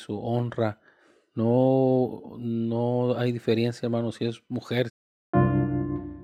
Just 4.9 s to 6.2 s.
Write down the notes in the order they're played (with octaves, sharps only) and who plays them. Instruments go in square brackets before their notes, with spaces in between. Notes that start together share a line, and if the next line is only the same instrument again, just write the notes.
[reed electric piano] C2 F#2 D4 F4